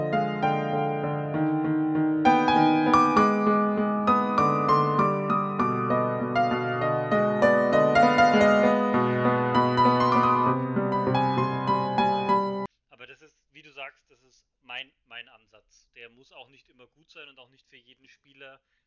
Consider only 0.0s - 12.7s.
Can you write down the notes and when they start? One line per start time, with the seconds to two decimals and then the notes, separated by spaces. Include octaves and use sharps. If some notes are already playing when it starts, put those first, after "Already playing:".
Already playing: D3 F3 D#5
0.13 G#3 F5
0.43 D3 G5
0.73 D3
1.03 D3
1.34 D#3
1.64 D#3
1.95 D#3
2.25 B3 G5
2.48 G#5
2.56 D#3
2.86 B3
2.94 D6
3.16 G#3 D6
3.47 G#3
3.77 G#3
4.07 B3 D#6
4.38 D3 D6
4.68 D3 C6
4.98 G3 D6
5.30 G3 D#6
5.59 B2 D6
5.90 B3 D#5
6.20 B2
6.36 F5
6.51 B2
6.81 D3 D#5
7.11 G#3 D#5
7.42 B3 D5
7.72 D3 D#5
7.95 F5
8.03 B3
8.18 F5
8.33 G#3
8.41 D#5
8.63 B3
8.94 B2
9.25 B3
9.55 B2 B5
9.77 B5
9.85 B3
10.00 C6
10.12 B3 D6
10.23 D#6
10.46 C3
10.76 G3
10.92 B5
11.07 C3
11.15 G#5
11.37 C3 C6
11.67 G3 B5
11.98 G3 G#5
12.29 G3 B5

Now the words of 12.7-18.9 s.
Aber das ist, wie du sagst, das ist mein, mein Ansatz. Der muss auch nicht immer gut sein und auch nicht für jeden Spieler